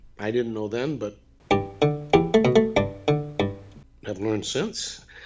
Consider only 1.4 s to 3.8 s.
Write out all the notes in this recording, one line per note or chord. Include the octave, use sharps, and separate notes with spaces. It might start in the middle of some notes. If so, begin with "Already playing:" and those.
G2 G4
D3
E2 G4
A3
B2
A3
G2 D4
D3
G2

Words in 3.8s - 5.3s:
have learned since,